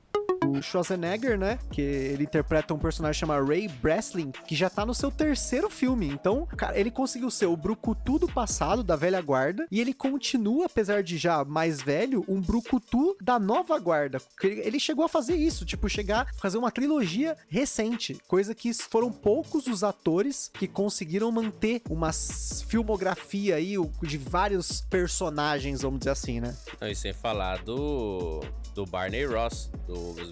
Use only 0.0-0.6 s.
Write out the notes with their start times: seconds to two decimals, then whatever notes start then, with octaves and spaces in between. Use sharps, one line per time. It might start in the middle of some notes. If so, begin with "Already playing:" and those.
0.15 G#4
0.29 F#4
0.42 C#3 E4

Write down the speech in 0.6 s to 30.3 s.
Schwarzenegger, né? Que ele interpreta um personagem chamado Ray Breslin, que já tá no seu terceiro filme. Então, cara, ele conseguiu ser o brucutu do passado, da velha guarda, e ele continua, apesar de já mais velho, um brucutu da nova guarda. Ele chegou a fazer isso, tipo, chegar a fazer uma trilogia recente, coisa que foram poucos os atores que conseguiram manter uma filmografia aí o- de vários personagens, vamos dizer assim, né? Não, e sem falar do, do Barney Ross, dos